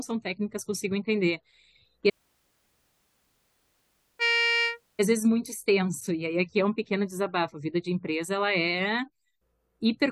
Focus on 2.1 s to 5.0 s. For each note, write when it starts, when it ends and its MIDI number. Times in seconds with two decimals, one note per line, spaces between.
4.21 4.69 70